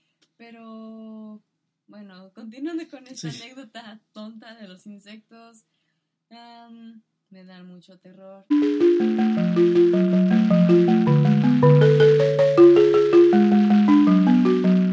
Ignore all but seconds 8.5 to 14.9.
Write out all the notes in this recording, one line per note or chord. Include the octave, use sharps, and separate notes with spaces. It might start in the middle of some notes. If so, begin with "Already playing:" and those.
Already playing: D4
G#4
F4
A3
A3
F3
F4
F4
F#3
F#3
A3
F3
F4
A3
D3
G#3
B3
D3
A4
A4
C#5
C#5
F4
G#4
G#4
F4
G#3
G#3
G#3
D4
F#3
B3
F#4
F#3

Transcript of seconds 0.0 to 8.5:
pero bueno, continuando con esta anécdota tonta de los insectos, me dan mucho terror.